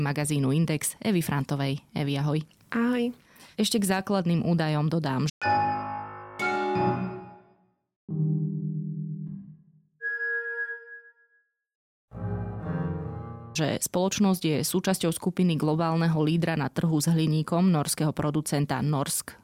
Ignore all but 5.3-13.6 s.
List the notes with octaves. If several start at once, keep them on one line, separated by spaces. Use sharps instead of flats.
G#1 G#5 F#6 A6 D#7
G#3 D4 F#4 F6 C#7
B1 E2 G#5
D3 D#3 G3
A#4 G#6
A#1 G#2
F2 D#3
A#2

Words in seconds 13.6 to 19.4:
že spoločnosť je súčasťou skupiny globálneho lídra na trhu s hliníkom norského producenta Norsk